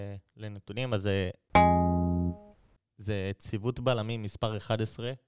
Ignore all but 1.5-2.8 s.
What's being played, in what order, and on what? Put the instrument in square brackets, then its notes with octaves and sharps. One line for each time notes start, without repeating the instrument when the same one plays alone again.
[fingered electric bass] F2 [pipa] G#3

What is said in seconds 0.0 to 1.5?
לנתונים, אז אה,